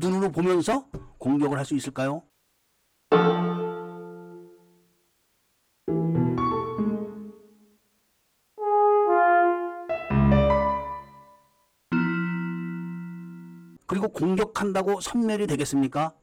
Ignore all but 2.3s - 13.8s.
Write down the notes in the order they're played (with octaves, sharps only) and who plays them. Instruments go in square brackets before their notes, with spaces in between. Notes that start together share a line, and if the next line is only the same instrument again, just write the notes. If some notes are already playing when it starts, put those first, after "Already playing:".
[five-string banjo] F3 A4
[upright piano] E3
B2
C#6
A4
G#3
[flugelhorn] G#4
F4
[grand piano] E5
C#2
D5
B5
[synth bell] F3 B3 E4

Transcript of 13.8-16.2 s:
그리고 공격한다고 선멸이 되겠습니까?